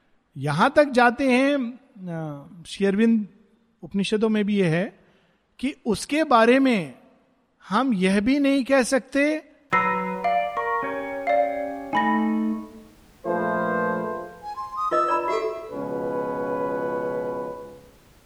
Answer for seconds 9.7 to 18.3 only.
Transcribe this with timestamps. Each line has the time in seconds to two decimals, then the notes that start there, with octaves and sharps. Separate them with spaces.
9.73 F#3 B4 A#5 E6 A#6 C7
10.24 D5 F5
10.57 A#4 C#6
10.83 C#4 G4 C#5
11.27 D5 F5
11.93 A3 D#4 G#5 B5 A#6
13.25 A#1 F3 A3 B4 C5
14.43 G#5
14.56 C6
14.76 D#6
14.91 F4 B4 D#5 E6
15.08 D5 A#5 B5
15.28 F#4 G4 A4 E5
15.71 C#2 B2 F3 C#4 B4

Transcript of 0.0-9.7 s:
यहाँ तक जाते हैं शेरविंद उपनिषदों में भी यह है कि उसके बारे में हम यह भी नहीं कह सकते